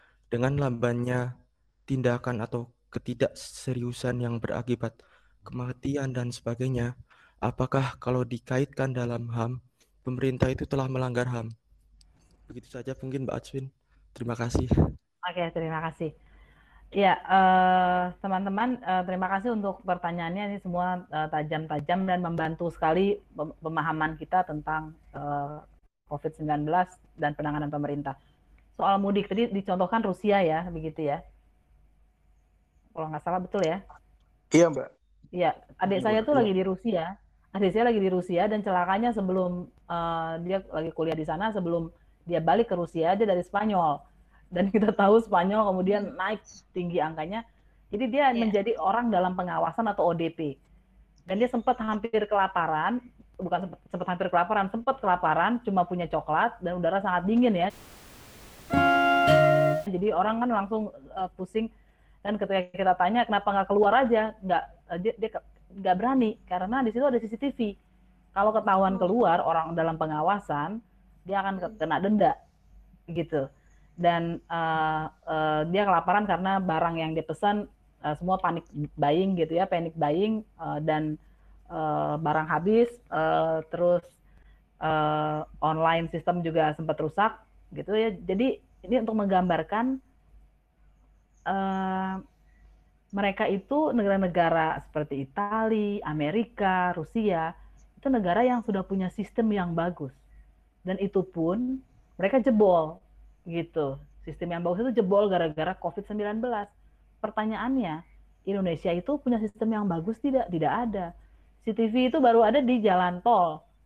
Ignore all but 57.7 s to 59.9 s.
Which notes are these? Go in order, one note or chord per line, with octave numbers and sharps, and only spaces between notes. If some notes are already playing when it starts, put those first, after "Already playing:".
C#4 F4 F5
D3 F4 D#5